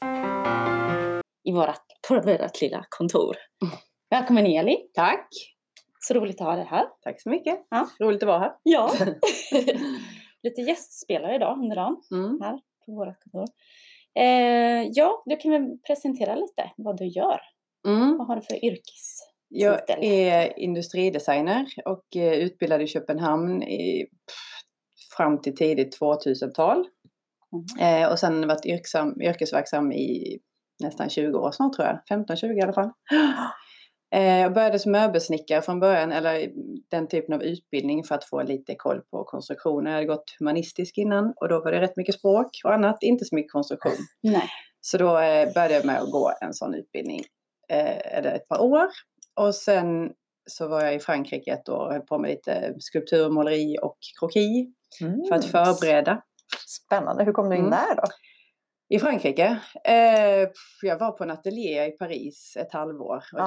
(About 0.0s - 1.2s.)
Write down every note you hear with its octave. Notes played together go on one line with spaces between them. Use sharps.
C4
G3
A#2
F4
F3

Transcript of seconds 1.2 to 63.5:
i vårat, på vårt lilla kontor. Välkommen Elin! Tack! Så roligt att ha dig här. Tack så mycket. Ja. Roligt att vara här. Ja. Lite gästspelare idag under dagen Mm. här på vårt kontor. Eh, ja, du kan väl presentera lite vad du gör. Mm. Vad har du för yrkes... Jag är industridesigner och eh, utbildad i Köpenhamn i, fram till tidigt 2000-tal. Mm. Eh, och sen varit yrkesam, yrkesverksam i nästan 20 år snart tror jag. 15-20 i alla fall. Eh, jag började som möbelsnickare från början, eller den typen av utbildning för att få lite koll på konstruktion. Jag hade gått humanistisk innan och då var det rätt mycket språk och annat, inte så mycket konstruktion. Nej. Så då eh, började jag med att gå en sån utbildning eh, eller ett par år. Och sen så var jag i Frankrike ett år och höll på med lite skulptur, måleri och kroki för att förbereda. Spännande. Hur kom du in Mm. där då? I Frankrike? Eh, jag var på en ateljé i Paris ett halvår och Ja.